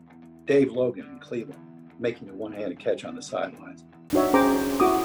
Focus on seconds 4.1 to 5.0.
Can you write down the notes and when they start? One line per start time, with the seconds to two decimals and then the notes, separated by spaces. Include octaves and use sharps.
4.13 D4 D#4 F#4 C#5 E5
4.33 C#4 G#4 C5 G5 A#5 D6
4.80 E4 F#4 A4 D6 D#6